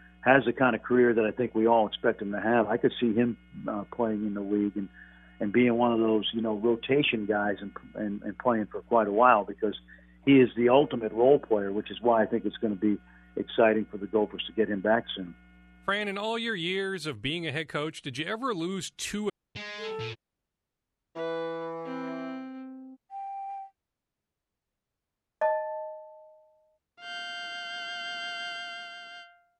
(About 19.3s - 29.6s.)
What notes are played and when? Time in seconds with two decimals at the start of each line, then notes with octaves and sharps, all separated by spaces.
19.56 G#3
19.78 A4
20.00 A#2
21.16 E3 B4
21.84 C4
23.11 G5
25.41 D#5 A5
27.02 F5 G6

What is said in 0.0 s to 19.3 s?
has the kind of career that I think we all expect him to have, I could see him uh, playing in the league and and being one of those you know rotation guys and, and and playing for quite a while because he is the ultimate role player, which is why I think it's going to be exciting for the Gophers to get him back soon. Fran, in all your years of being a head coach, did you ever lose two